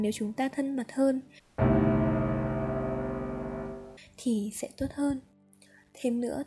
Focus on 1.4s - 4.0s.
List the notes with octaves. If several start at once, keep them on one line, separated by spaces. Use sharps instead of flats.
G1 C2 A2 C3 D#3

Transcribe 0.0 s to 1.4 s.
nếu chúng ta thân mật hơn